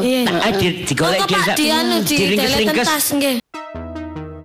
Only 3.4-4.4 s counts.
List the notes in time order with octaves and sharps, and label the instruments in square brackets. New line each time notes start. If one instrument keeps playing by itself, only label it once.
[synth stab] D#4 E5
E2
D#4
D#3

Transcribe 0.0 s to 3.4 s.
Iya. Ayo di digolek di diringkes-ringkes. deleten tas, nggih.